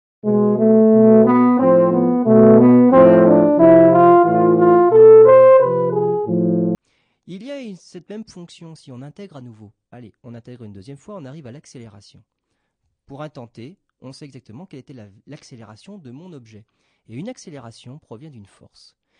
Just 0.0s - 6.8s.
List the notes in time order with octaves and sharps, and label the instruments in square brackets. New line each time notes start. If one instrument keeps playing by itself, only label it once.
[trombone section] B2 G#3
A3
B2
B3
A2 F3 C4
B3
B2 A3
B3
A2 F3 C4
D4
C3 F3 E4
F4
A2 E3 F4
F4
B2 A4
C5
C3 F3 B4
G#4
A2 F3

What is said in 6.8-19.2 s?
Il y a cette même fonction si on intègre à nouveau. Allez, on intègre une deuxième fois, on arrive à l'accélération. Pour t, on sait exactement quelle était l'accélération de mon objet. Et une accélération provient d'une force.